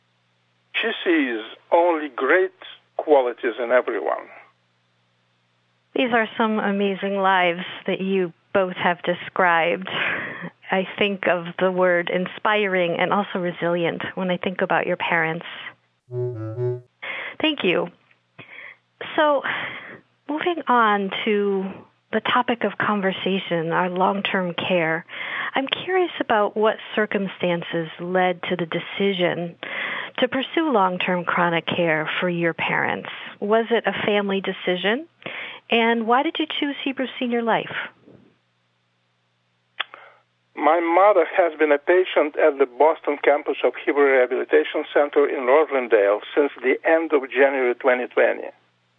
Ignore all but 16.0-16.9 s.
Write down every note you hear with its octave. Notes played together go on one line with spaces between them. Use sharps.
B2
A2
B2